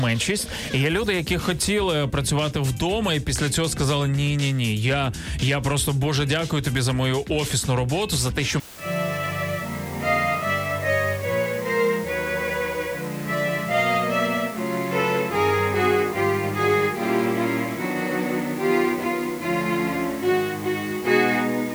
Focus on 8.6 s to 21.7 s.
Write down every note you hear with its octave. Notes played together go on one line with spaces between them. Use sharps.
G2 D3 F3 D5 E5
F2 D3 G3 A#3
D#5 F5
G2 D3 G3 D5 E5
C#5 D#5
A#2 F3 G#3 B4 C#5
A#4 C5
D#2 D#3 F#3 B4 C#5
D3 F3 G#3
D5 E5
B2 F#3 A#3 D#5 F5
D5 E5
C#3 F#3 A3 C#4 F4
A4 B4
G2 D#3 G3 C4 G#4 A#4
F#4 G#4
G#2 D#3 G3 F4 G4
F#4 G#4
A#2 G3 A#3 C#4 E4 F4 G4
F4
D#3 F#3 B3 D4 F#4
D#3 F#3 B3 F4 G4
F4
D2 D3 F3 A3 C#4 F4
G#2 D#3 G#3 F#4
F#4
B2 G#3 B3 D#4 F#4 G#4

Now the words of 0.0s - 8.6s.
меншість. І є люди, які хотіли працювати вдома, і після цього сказали: ні, ні, ні. Я, я просто Боже, дякую тобі за мою офісну роботу, за те, що